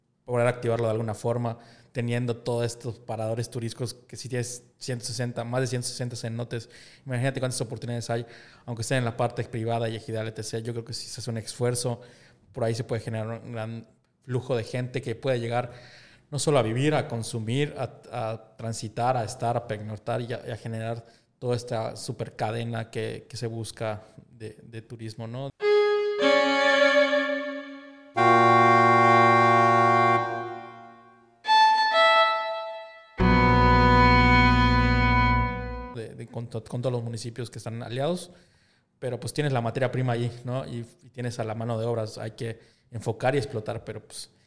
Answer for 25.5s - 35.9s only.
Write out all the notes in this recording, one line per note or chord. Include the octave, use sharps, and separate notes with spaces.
G#4
C#4 D5
A#2 F#4 F5 G5
A5
E5
A#1 F#3 B3